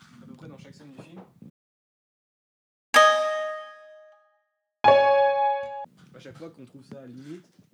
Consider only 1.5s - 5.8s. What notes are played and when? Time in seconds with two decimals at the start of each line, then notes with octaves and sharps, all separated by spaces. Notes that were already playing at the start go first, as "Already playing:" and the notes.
2.94 D#5 G#5
4.84 C#5 G#5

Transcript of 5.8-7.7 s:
à chaque fois qu'on trouve ça limite,